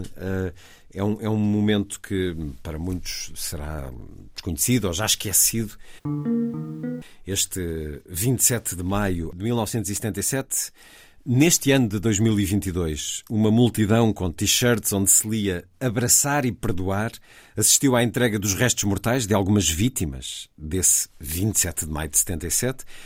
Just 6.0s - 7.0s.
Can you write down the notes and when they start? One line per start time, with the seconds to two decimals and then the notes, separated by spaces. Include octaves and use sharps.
6.05 D3
6.25 A#3
6.54 D#3
6.83 B3